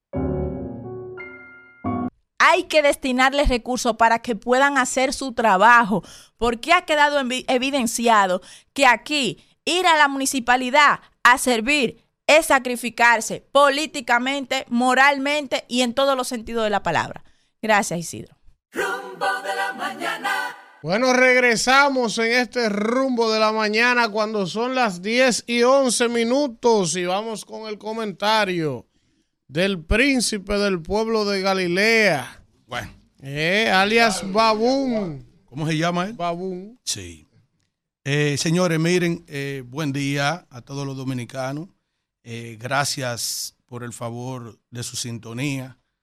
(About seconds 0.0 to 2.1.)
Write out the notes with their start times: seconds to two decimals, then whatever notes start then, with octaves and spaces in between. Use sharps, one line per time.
0.13 D#1 D2 C3 F#3 C#5
0.56 A#2
0.84 F#4
1.17 F6 C7
1.84 G#2 F#3 B3 D#4 F5 C#6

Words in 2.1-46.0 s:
Hay que destinarles recursos para que puedan hacer su trabajo, porque ha quedado evidenciado que aquí ir a la municipalidad a servir es sacrificarse políticamente, moralmente y en todos los sentidos de la palabra. Gracias, Isidro. Rumbo de la mañana. Bueno, regresamos en este rumbo de la mañana cuando son las 10 y 11 minutos y vamos con el comentario del príncipe del pueblo de Galilea. Bueno. Eh, alias Babún. ¿Cómo se llama él? Babún. Sí. Eh, señores, miren, eh, buen día a todos los dominicanos. Eh, gracias por el favor de su sintonía.